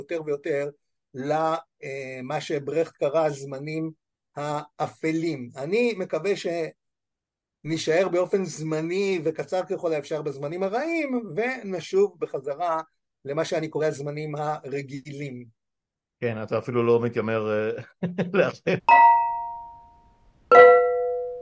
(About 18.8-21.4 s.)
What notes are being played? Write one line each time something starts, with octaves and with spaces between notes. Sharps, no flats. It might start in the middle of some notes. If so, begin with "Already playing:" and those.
F5 A#5
B4 F5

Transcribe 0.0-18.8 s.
יותר ויותר למה שברכט קרא הזמנים האפלים. אני מקווה שנישאר באופן זמני וקצר ככל האפשר בזמנים הרעים ונשוב בחזרה למה שאני קורא הזמנים הרגילים. כן, אתה אפילו לא מתיימר אה, לאחל